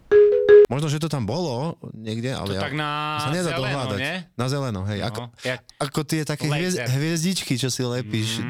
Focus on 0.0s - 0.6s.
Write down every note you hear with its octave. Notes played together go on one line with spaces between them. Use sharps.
G#4
B4
G#4